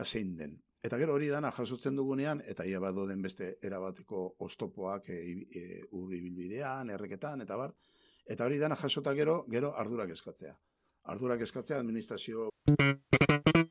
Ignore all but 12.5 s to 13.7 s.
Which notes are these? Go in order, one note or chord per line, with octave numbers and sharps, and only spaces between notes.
D3
C#3
B2
C#3
D3
D#3
E3